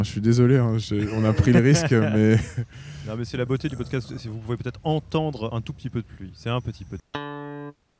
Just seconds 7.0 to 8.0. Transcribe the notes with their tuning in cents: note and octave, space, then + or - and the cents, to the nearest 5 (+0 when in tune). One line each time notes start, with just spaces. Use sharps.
D3 -25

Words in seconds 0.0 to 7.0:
Je suis désolé, hein, on a pris le risque, mais. Non, mais c'est la beauté du podcast. Vous pouvez peut-être entendre un tout petit peu de pluie, c'est un petit peu.